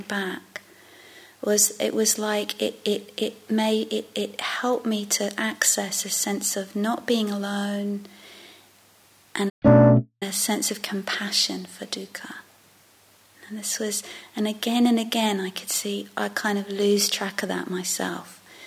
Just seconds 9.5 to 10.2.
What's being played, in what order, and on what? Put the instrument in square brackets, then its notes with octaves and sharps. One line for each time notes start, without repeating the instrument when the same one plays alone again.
[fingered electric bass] B2 A3 C#4 [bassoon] D4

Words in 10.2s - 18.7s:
a sense of compassion for dukkha. And this was, and again and again, I could see I kind of lose track of that myself.